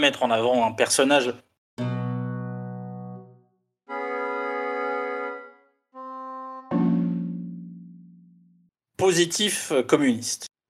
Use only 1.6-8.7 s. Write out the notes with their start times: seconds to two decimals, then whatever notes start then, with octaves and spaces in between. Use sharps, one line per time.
1.78 B2 F#3
3.89 B3 C#4 G#4 B5
5.95 C4
6.71 F3 G3 A#3 C#4 D4 F4